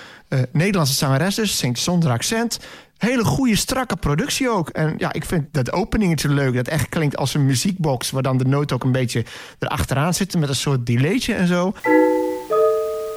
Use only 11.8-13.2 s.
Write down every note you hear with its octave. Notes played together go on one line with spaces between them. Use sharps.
D#4 F#4 B4 A5 B6
A4 D#5 D#6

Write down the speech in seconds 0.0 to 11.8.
Eh, Nederlandse zangeres dus, zingt zonder accent. Hele goede, strakke productie ook. En ja, ik vind dat openingetje leuk. Dat echt klinkt als een muziekbox... waar dan de noot ook een beetje erachteraan zit... met een soort delaytje en zo.